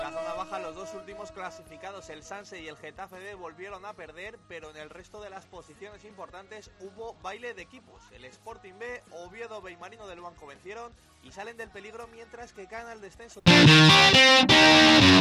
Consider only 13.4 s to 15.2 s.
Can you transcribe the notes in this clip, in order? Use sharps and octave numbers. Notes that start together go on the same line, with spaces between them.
F3 D4
D#3
G4 C#5
C4
D#4 G4
F#2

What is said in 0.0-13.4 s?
la zona baja los dos últimos clasificados, el Sanse y el Getafe B, volvieron a perder, pero en el resto de las posiciones importantes hubo baile de equipos. El Sporting B, Oviedo B y Marino del Banco vencieron y salen del peligro mientras que caen al descenso